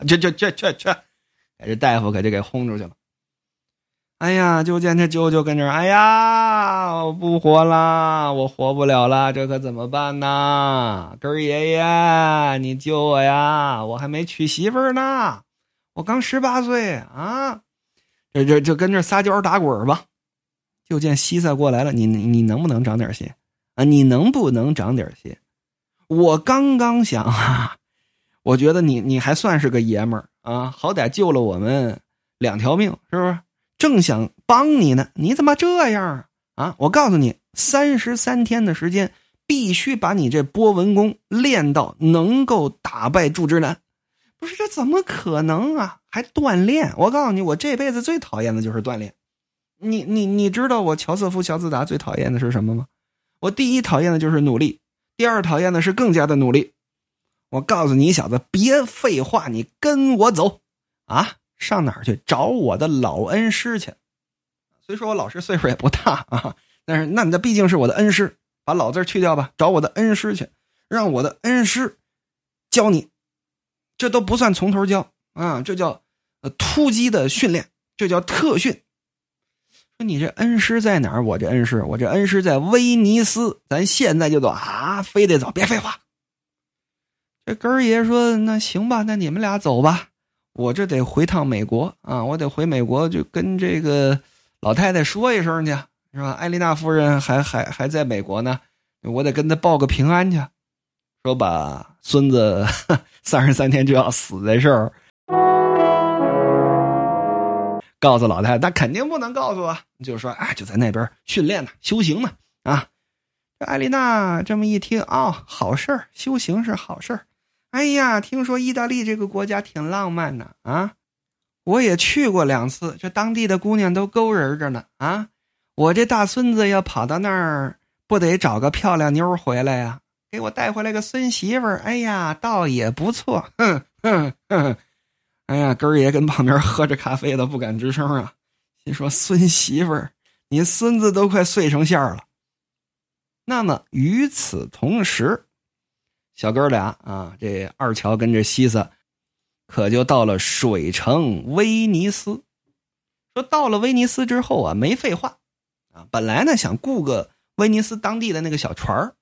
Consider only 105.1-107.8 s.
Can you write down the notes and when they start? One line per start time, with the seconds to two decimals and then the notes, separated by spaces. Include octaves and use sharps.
105.29 G#2 E3 F#4
105.75 E4
106.18 C#2 C#3 E3 C#4
106.64 A#3
107.08 E3
107.13 G#2